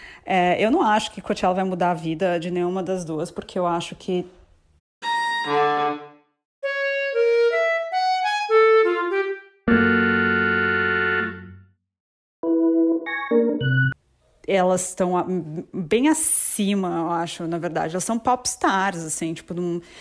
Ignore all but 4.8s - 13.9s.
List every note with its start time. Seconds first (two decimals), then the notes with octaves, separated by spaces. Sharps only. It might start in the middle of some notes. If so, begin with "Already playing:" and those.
5.02 A#5
5.47 D3
6.63 C#5
7.14 A#4
7.52 E5
7.92 F#5
8.24 G#5
8.49 A4
8.84 F4
9.10 G4
9.68 F#2 A3 A#3 F4 F#4
12.43 E4 B4
13.06 G#5 C#6 A#6
13.31 A#3 D4 A#4
13.61 C3 F#6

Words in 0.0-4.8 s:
É, eu não acho que Coachella vai mudar a vida de nenhuma das duas, porque eu acho que